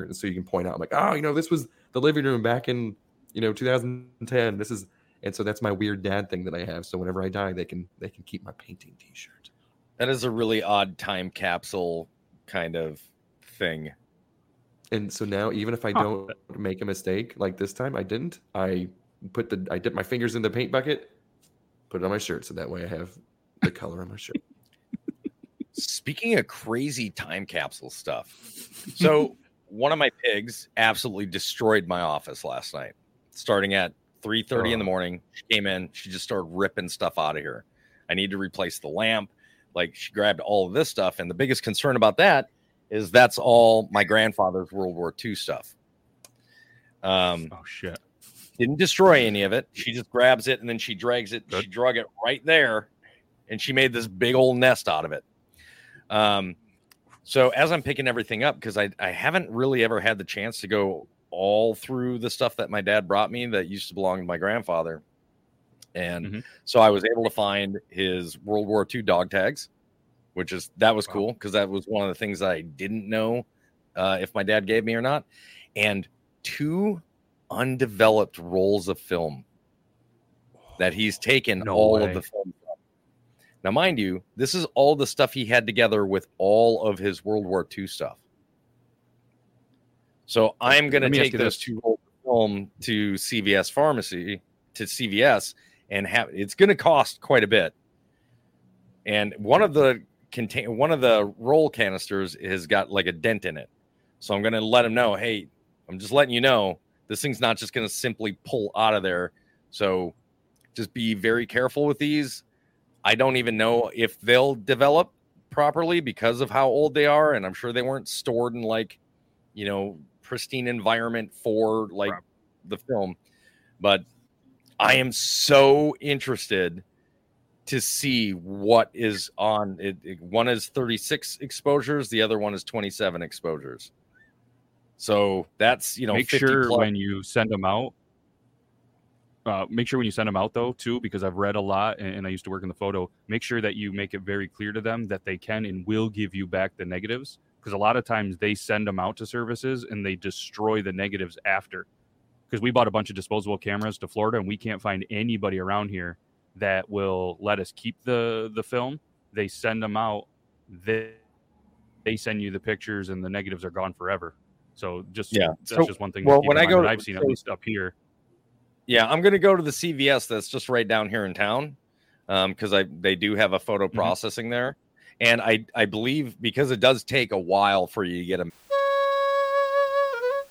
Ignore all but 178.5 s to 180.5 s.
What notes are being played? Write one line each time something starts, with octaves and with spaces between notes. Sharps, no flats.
C#5
A#4
B4
C#5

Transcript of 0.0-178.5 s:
And so you can point out, I'm like, oh, you know, this was the living room back in, you know, 2010. This is, and so that's my weird dad thing that I have. So whenever I die, they can, they can keep my painting t shirt. That is a really odd time capsule kind of thing. And so now, even if I don't make a mistake like this time, I didn't. I put the I dip my fingers in the paint bucket, put it on my shirt, so that way I have the color on my shirt. Speaking of crazy time capsule stuff, so one of my pigs absolutely destroyed my office last night. Starting at three thirty in the Oh. morning, she came in. She just started ripping stuff out of here. I need to replace the lamp. Like she grabbed all of this stuff, and the biggest concern about that is that's all my grandfather's World War II stuff. Um, Oh shit! didn't destroy any of it. She just grabs it and then she drags it. She Good. drug it right there, and she made this big old nest out of it. Um, So as I'm picking everything up, because I, I haven't really ever had the chance to go all through the stuff that my dad brought me that used to belong to my grandfather. And Mhm. so I was able to find his World War II dog tags, which is that was cool because that was one of the things I didn't know uh, if my dad gave me or not. And two undeveloped rolls of film that he's taken No all way. of the film from. Now, mind you, this is all the stuff he had together with all of his World War II stuff. So I'm going to Let me ask take those this. two rolls film to CVS pharmacy to CVS and have it's going to cost quite a bit. And one of the contain one of the roll canisters has got like a dent in it. So I'm going to let him know, hey, I'm just letting you know this thing's not just going to simply pull out of there. So just be very careful with these. I don't even know if they'll develop properly because of how old they are, and I'm sure they weren't stored in like, you know, pristine environment for like the film. But I am so interested to see what is on it. it- One is 36 exposures, the other one is 27 exposures. So that's you know, make 50 sure plus- when you send them out uh, make sure when you send them out though too because i've read a lot and, and i used to work in the photo make sure that you make it very clear to them that they can and will give you back the negatives because a lot of times they send them out to services and they destroy the negatives after because we bought a bunch of disposable cameras to florida and we can't find anybody around here that will let us keep the the film they send them out they they send you the pictures and the negatives are gone forever so just Yeah. that's So, just one thing. well, when I go to- I've seen at least up here. Yeah, I'm going to go to the CVS that's just right down here in town because I they do have a photo Mm-hmm. processing there, and I I believe because it does take a while for you to get them